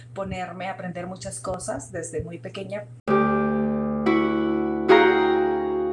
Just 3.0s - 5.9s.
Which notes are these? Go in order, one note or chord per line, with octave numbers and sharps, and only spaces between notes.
D2 G4
E4 F#4 F#5
E4 F#4 G#4 F5 G5 A#5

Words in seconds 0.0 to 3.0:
ponerme a aprender muchas cosas desde muy pequeña